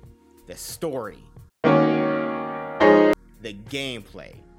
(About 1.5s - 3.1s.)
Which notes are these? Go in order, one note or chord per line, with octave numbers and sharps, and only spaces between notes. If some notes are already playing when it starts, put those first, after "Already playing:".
D#3 A#3 C#4 F#4 C#5
F3 G#3 D#4 G#4 C#5